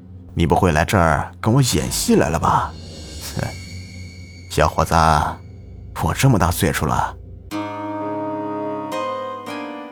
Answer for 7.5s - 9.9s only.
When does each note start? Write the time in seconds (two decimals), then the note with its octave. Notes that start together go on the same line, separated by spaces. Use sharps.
7.51 G#2 D4 D#4
7.99 C#3 G#3
8.92 B3 C5 D#5
9.46 A#3 B3 D4 G5 G#5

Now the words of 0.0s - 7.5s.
你不会来这儿跟我演戏来了吧？哼，小伙子，我这么大岁数了。